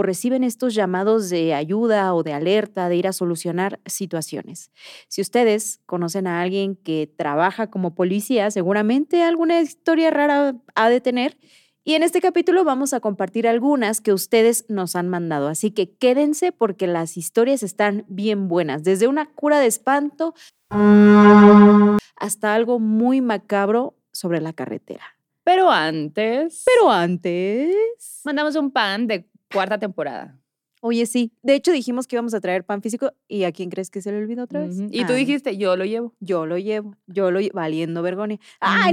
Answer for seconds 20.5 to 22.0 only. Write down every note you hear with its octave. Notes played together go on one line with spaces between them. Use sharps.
G#3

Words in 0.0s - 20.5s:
reciben estos llamados de ayuda o de alerta de ir a solucionar situaciones. Si ustedes conocen a alguien que trabaja como policía, seguramente alguna historia rara ha de tener y en este capítulo vamos a compartir algunas que ustedes nos han mandado. Así que quédense porque las historias están bien buenas, desde una cura de espanto